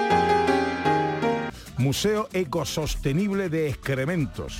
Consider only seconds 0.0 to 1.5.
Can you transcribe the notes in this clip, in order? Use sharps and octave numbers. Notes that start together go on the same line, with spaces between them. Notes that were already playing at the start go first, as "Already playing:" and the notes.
Already playing: A#3 G4 G#4
F2 G#4
G#4
C#4 G4
D#3 G#4
A#3 A#4